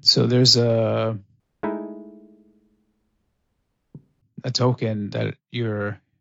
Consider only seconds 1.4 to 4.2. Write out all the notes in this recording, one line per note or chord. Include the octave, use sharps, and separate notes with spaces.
G#3 A3 D#4 E4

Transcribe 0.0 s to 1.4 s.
So there's a